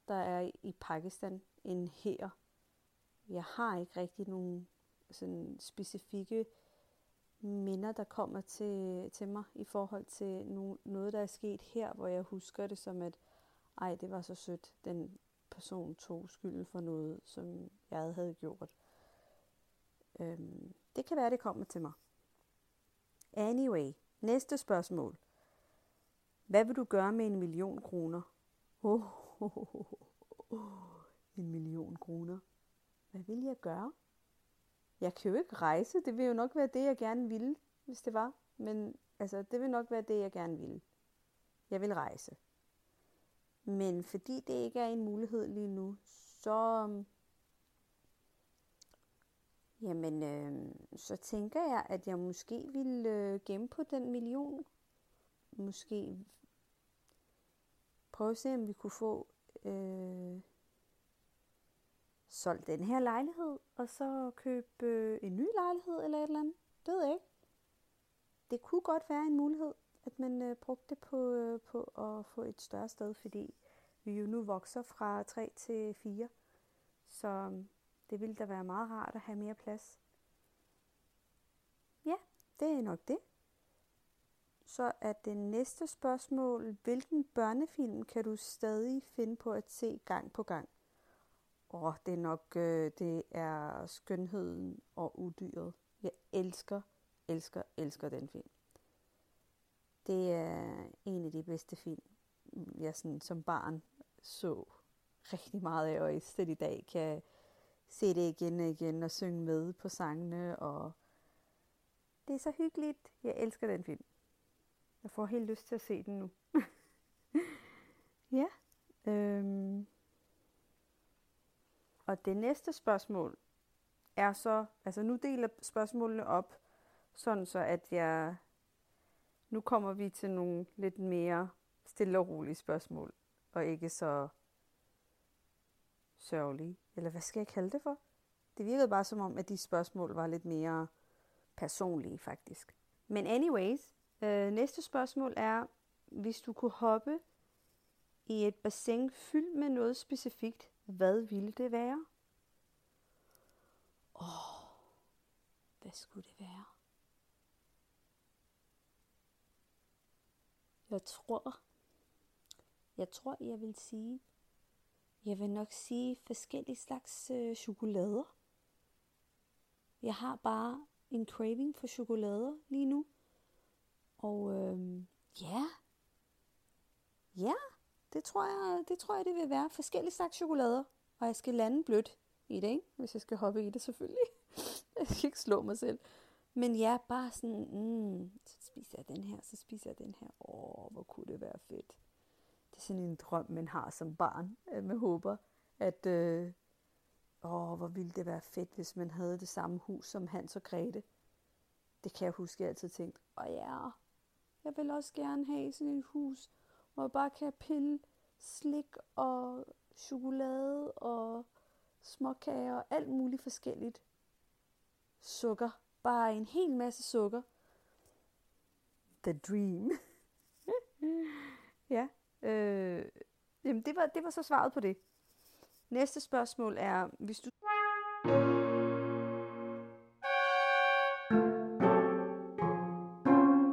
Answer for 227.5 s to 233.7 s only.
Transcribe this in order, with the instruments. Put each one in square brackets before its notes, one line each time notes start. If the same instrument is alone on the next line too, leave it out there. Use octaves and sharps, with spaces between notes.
[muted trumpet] G#4
[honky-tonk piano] A#2 C#4
[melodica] C#5 [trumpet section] F#5 G5
[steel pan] A3 F4
F#3 C4 F#4 G4 A4 C#5
F3 G#4
C4 C#4 F4 C5